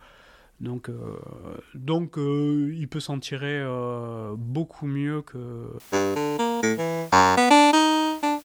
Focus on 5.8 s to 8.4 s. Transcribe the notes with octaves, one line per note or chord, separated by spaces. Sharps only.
G2
D3
A#3
A2
E3
F#2
B3
D4
D#4
D4